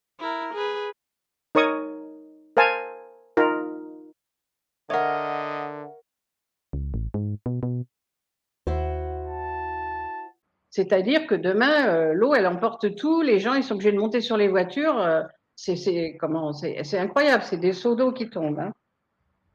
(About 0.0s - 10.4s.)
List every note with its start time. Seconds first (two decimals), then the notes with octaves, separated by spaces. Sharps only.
0.19 E4 A#4
0.54 G#4 B4
1.55 D#4 A#4 C#5 C#6 D#6
2.57 A#4 C5 F5 G#5 A5
3.37 D#4 F4 A#4
4.90 D3 A#4 C#5 D#5 E5 F#5
6.73 C#2
6.94 A1
7.14 G#2
7.46 B2
7.63 B2
8.67 D#2 E4 F#4 C5
9.27 A5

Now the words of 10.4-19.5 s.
C'est-à-dire que demain, euh, l'eau, elle emporte tout. Les gens, ils sont obligés de monter sur les voitures. euh, c'est, comment, c'est incroyable. C'est des seaux d'eau qui tombent. hein.